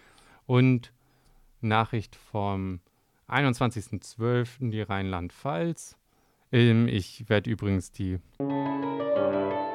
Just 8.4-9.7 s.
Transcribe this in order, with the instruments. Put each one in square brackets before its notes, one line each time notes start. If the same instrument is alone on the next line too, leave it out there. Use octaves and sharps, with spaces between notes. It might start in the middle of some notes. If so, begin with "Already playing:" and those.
Already playing: [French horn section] C#3
[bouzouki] A3
E4
A#4
D5
[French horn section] G2 [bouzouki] C#4
[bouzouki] E4
A4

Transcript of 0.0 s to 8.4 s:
Und Nachricht vom 21.12. die Rheinland-Pfalz. Ähm, ich werde übrigens die